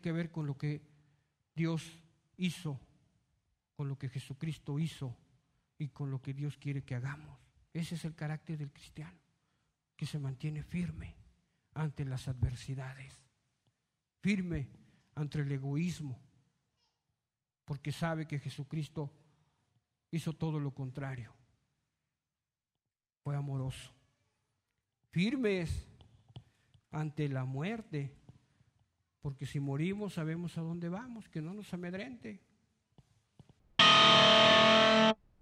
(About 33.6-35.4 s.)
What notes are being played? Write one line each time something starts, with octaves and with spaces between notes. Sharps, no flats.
A3 D#5